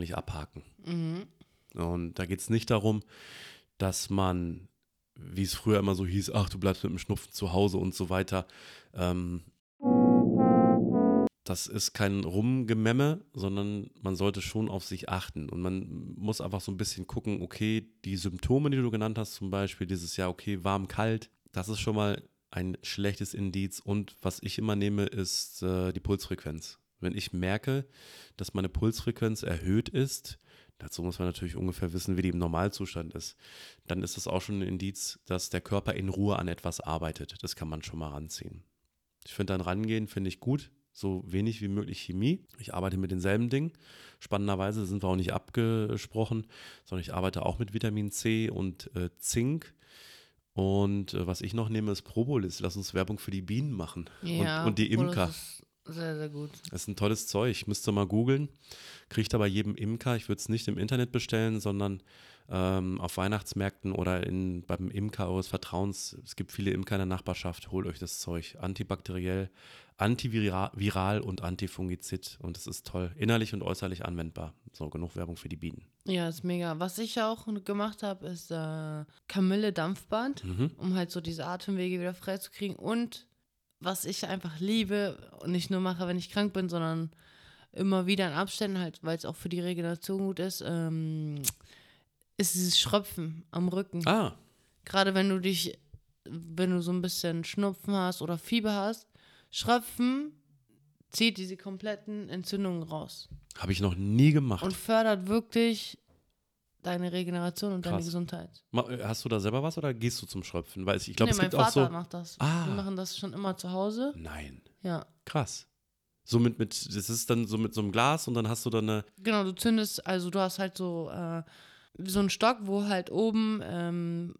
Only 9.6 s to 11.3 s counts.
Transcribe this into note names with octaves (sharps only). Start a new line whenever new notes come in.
B1 A2 F3 B3 C#4
A#3 C4
F#1 F#2 C#3 A3 B3